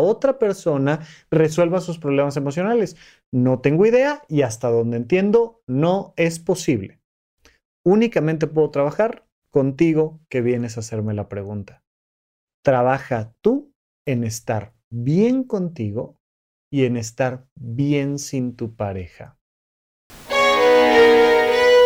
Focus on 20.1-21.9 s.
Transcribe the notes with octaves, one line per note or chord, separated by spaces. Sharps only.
B3 D#4 G#4 C#5
B4
A#4
A#4
B4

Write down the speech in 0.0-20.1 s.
otra persona resuelva sus problemas emocionales. No tengo idea y hasta donde entiendo, no es posible. Únicamente puedo trabajar contigo que vienes a hacerme la pregunta. Trabaja tú en estar bien contigo y en estar bien sin tu pareja.